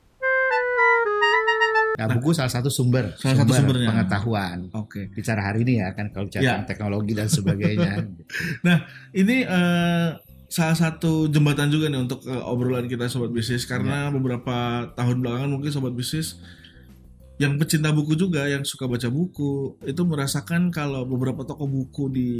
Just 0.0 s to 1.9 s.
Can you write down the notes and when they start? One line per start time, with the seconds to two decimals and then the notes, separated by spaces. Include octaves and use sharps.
0.23 C5
0.51 B4 A5
0.78 A#4 B5
1.06 G#4
1.22 A#5
1.33 A4 B5
1.47 A#5
1.61 A#5
1.75 A5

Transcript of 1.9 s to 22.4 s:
Nah, buku salah satu sumber, Salah satu sumber sumbernya. pengetahuan. Oke. Bicara hari ini ya kan kalau bicara Ya. teknologi dan sebagainya. Ini eh, salah satu jembatan juga nih untuk eh, obrolan kita sobat bisnis karena beberapa tahun belakangan mungkin sobat bisnis yang pecinta buku juga yang suka baca buku itu merasakan kalau beberapa toko buku di